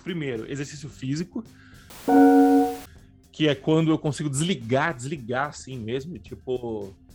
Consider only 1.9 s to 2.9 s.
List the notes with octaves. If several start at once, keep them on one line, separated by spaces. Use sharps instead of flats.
C#4 A#4 F#5